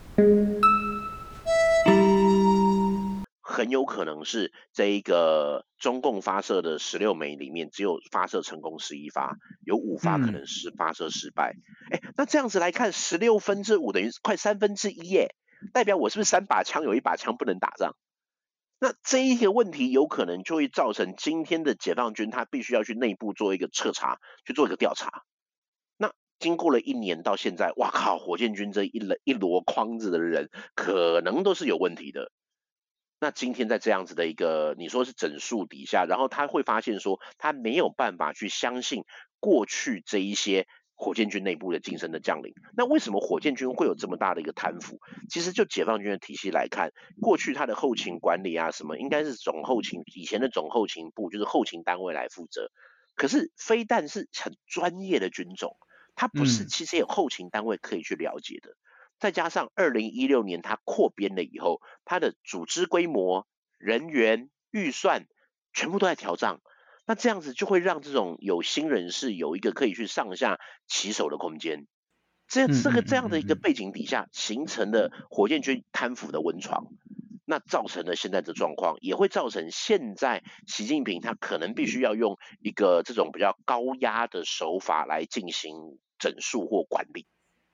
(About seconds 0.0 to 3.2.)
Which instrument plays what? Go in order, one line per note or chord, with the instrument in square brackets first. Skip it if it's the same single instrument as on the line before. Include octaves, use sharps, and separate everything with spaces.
[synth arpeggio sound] G#3
E6
[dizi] E5
[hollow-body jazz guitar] G3 E4 [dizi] A#5